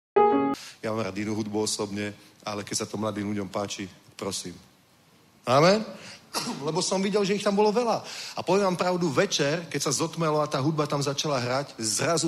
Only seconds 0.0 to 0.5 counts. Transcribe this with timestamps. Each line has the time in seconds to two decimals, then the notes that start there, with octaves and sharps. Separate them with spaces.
0.16 A#3 G#4
0.32 C#4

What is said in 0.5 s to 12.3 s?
ja mám rád inú hudbu osobne, ale keď sa to mladým ľuďom páči, prosím. Amen? Lebo som videl, že ich tam bolo veľa. A poviem vám pravdu, večer, keď sa zotmelo a tá hudba tam začala hrať, zrazu